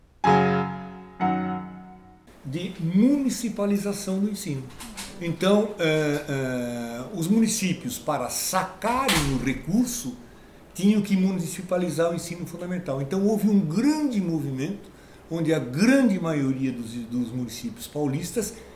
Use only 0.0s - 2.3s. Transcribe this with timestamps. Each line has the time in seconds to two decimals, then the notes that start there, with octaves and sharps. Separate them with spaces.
0.24 F#2 C#3 F#3 G#5
1.20 F#2 D#3 F#3 F#5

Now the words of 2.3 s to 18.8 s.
de municipalização do ensino. Então, eh, eh, os municípios, para sacarem o recurso, tinham que municipalizar o ensino fundamental. Então, houve um grande movimento, onde a grande maioria dos, dos municípios paulistas